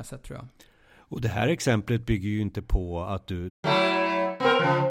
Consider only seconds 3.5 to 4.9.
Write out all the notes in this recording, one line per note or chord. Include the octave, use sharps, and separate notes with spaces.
F#3 A3 E4
B3 C4 A#4
C#3 F3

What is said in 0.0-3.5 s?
sätt tror jag. Och det här exemplet bygger ju inte på att du